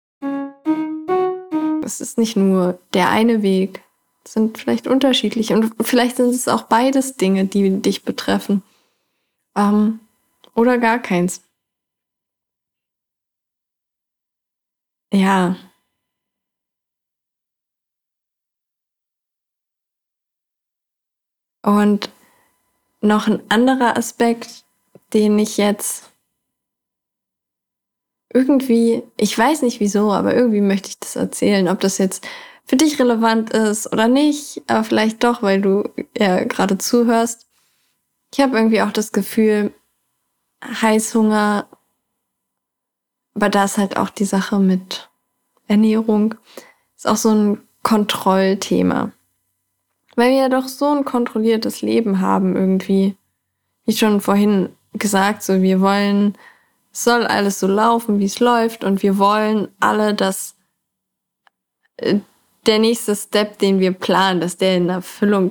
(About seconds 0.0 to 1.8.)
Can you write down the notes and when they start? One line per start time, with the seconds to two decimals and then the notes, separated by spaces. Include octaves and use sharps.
0.22 C#4
0.66 D#4
1.08 F#4
1.52 D#4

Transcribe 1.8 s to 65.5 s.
Es ist nicht nur der eine Weg, es sind vielleicht unterschiedliche und vielleicht sind es auch beides Dinge, die dich betreffen. Ähm, oder gar keins. Ja. Und noch ein anderer Aspekt, den ich jetzt irgendwie, ich weiß nicht wieso, aber irgendwie möchte ich das erzählen, ob das jetzt für dich relevant ist oder nicht, aber vielleicht doch, weil du ja gerade zuhörst. Ich habe irgendwie auch das Gefühl, Heißhunger, aber da ist halt auch die Sache mit Ernährung, ist auch so ein Kontrollthema. Weil wir ja doch so ein kontrolliertes Leben haben irgendwie. Wie schon vorhin gesagt, so wir wollen, es soll alles so laufen, wie es läuft und wir wollen alle, dass äh, der nächste Step, den wir planen, dass der in Erfüllung